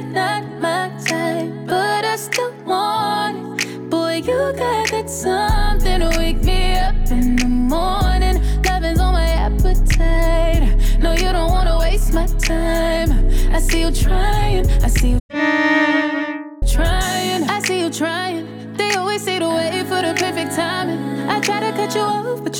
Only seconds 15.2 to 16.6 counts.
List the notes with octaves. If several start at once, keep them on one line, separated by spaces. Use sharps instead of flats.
D4 D#4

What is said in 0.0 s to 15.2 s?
not my type, but I still want it. Boy, you got that something to wake me up in the morning. Loving's on my appetite. No, you don't wanna waste my time. I see you trying, I see you